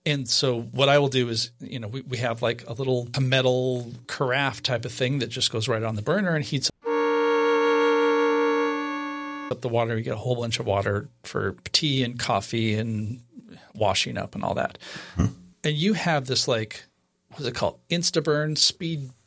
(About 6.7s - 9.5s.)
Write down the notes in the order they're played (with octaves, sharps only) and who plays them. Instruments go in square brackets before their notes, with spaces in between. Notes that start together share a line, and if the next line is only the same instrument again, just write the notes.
[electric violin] D4 C#5 [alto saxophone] A#4